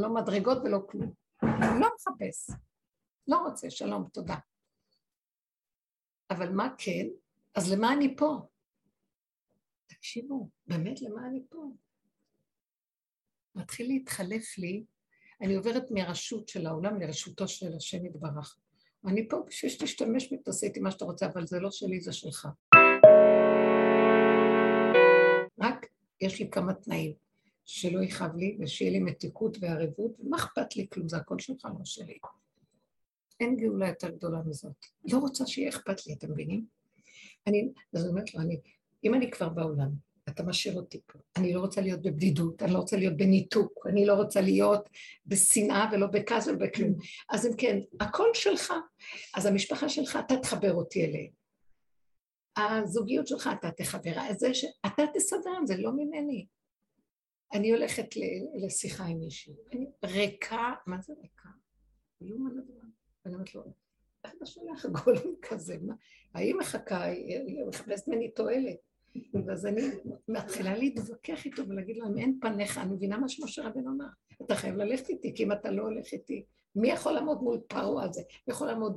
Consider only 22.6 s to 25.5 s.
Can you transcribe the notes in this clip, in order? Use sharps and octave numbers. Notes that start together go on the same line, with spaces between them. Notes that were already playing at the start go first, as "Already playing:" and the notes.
G3 C4 E4 E6 E7
C#3 F#3 A3 D#5
E3 F#3 B4